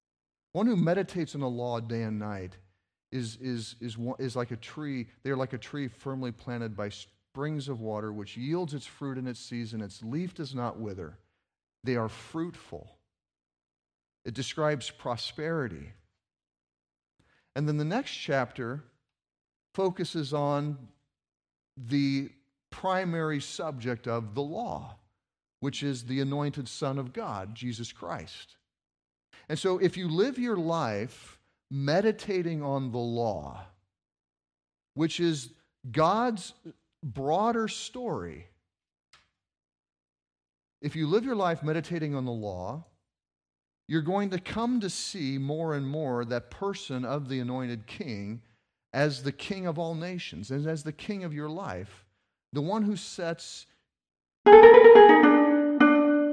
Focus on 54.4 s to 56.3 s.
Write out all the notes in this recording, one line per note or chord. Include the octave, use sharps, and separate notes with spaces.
G#4
A4
A#4
B4
A#4
G#4
D#4
D4
D4